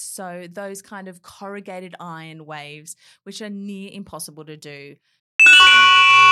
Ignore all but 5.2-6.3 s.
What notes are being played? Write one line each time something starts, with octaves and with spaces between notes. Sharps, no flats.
E7
F#6
F#7
C#6
D7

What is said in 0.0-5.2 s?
So those kind of corrugated iron waves, which are near impossible to do